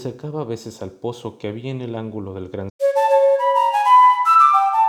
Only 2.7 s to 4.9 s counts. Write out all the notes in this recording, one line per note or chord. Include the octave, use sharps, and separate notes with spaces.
C#5
A5
C#5
B5
A#5
G#5
B5
E6
D6
G5
A5